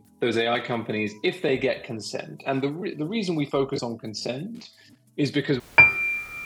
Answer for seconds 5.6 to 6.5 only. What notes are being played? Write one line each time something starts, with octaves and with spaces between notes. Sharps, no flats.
D7